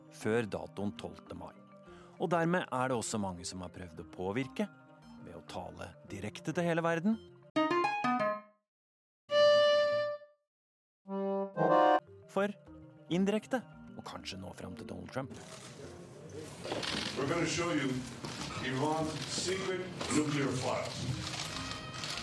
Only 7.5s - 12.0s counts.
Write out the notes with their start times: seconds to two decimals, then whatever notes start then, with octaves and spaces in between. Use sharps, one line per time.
7.56 D#4
7.70 F4
7.84 G#5
8.04 B3
8.19 G#3
9.32 D5
11.08 G3
11.57 D#3 E3 F#3 G#3 C5
11.69 D#4 F4 F#4 C5 D5